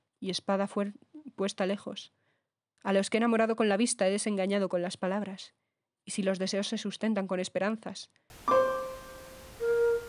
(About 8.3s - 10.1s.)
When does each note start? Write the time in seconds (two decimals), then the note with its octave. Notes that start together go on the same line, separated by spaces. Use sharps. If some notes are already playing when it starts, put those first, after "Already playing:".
8.48 C5 D6
9.60 A#4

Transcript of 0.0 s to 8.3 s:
y espada puesta lejos. A los que he enamorado con la vista he desengañado con las palabras. Y si los deseos se sustentan con esperanzas,